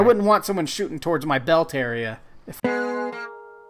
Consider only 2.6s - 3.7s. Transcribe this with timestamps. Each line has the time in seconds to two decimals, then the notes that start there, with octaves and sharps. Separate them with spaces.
2.64 G#3 B3
3.12 A#3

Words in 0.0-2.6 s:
wouldn't want someone shooting towards my belt area if